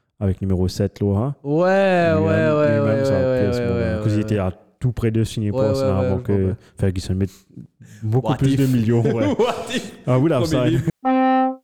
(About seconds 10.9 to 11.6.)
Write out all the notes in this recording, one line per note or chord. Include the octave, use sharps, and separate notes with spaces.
C4